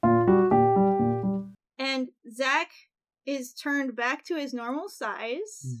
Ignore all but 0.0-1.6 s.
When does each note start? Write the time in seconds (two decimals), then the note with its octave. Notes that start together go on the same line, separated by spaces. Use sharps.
0.03 A#2 F4
0.27 G3 F#4
0.51 A#2 G4
0.76 G3
0.99 A#2
1.23 G3